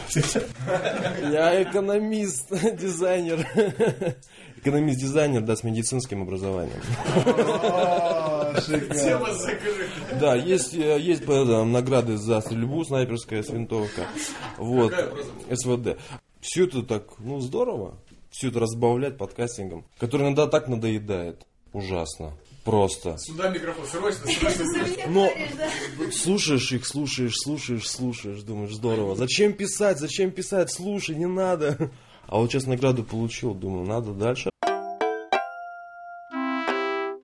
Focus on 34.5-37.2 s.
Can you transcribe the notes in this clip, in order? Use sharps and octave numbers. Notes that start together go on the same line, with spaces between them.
G3 E4 F5
E4 A4 F#5 G6
C5 E5 F5 G5 F6
C4 E4
C4 G4 B4 C#5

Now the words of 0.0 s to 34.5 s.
ты? Я экономист, дизайнер. Экономист-дизайнер, да, с медицинским образованием. Тема закрыта. Да, есть, есть награды за стрельбу, снайперская с винтовка. Вот, СВД. Все это так, ну, здорово. Все это разбавлять подкастингом, который иногда так надоедает. Ужасно. Просто. Сюда микрофон, срочно, срочно, срочно. Но слушаешь их, слушаешь, слушаешь, слушаешь, думаешь, здорово. Зачем писать, зачем писать, слушай, не надо. А вот сейчас награду получил, думаю, надо дальше